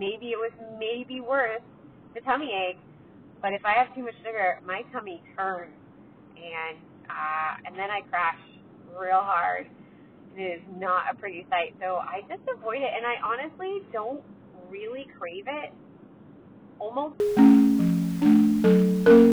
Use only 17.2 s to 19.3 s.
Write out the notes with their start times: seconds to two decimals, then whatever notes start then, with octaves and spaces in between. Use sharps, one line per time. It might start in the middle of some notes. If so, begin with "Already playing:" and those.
Already playing: G#4
17.37 A3 C#4
17.79 F3
18.22 A3 D4
18.64 F#3 A4
19.06 A#3 C#4 A#4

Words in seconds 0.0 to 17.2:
maybe it was maybe worth the tummy ache but if I have too much sugar, my tummy turns, and uh, and then I crash real hard. It is not a pretty sight, so I just avoid it. And I honestly don't really crave it almost